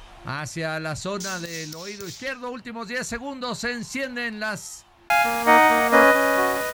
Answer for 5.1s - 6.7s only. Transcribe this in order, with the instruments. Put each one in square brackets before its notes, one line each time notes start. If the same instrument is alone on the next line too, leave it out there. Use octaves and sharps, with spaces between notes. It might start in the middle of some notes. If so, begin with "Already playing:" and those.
Already playing: [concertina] F5 G#5
A#3
D#4 D#5 F#5
A#3
C#4 B4 D#5
C#4
F#4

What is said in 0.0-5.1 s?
hacia la zona del oído izquierdo. Últimos 10 segundos. Se encienden las